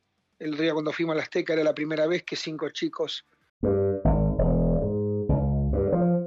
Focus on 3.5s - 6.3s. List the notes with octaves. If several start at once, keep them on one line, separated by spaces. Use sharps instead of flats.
G2
G#1
E1
G#2
C#2
G2
F3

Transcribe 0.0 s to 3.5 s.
El día cuando fuimos al Azteca era la primera vez que cinco chicos,